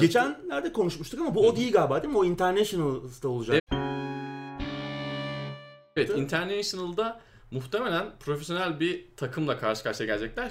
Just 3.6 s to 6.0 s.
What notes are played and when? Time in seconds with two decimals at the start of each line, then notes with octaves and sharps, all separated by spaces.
3.71 C#3 C4 F#4 G#5 G7
4.60 C#2 C#4 D4 D5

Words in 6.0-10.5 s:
Evet, International'da muhtemelen profesyonel bir takımla karşı karşıya gelecekler.